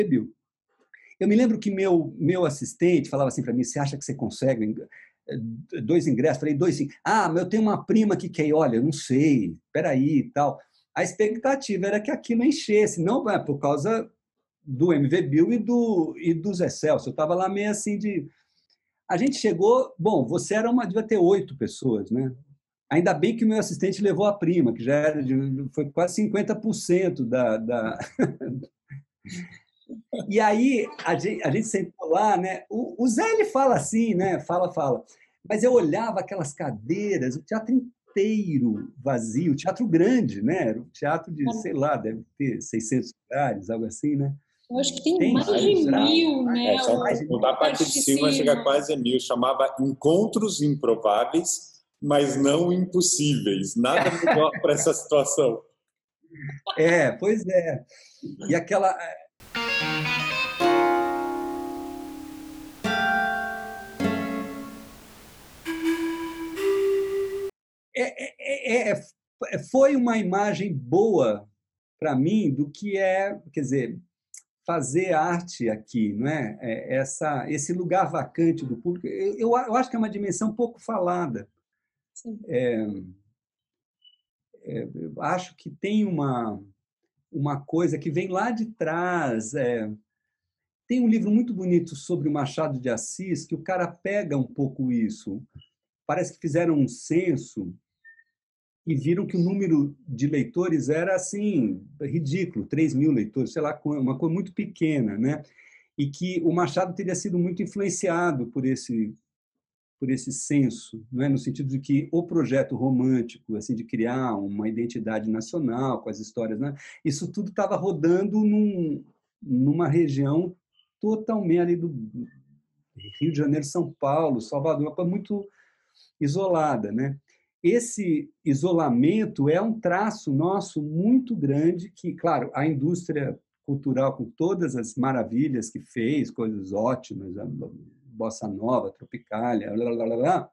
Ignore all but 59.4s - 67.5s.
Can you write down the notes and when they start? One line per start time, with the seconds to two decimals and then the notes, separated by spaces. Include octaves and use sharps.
59.56 A#3
59.68 C#5
59.80 D#3
60.06 B3
60.20 D#5
60.32 C5
60.60 C#4 D#4 F4 A#4 F#5
62.84 A3 G4 F5 G5
64.00 A3 C#4 F5
65.66 E4
65.84 E4
66.56 G4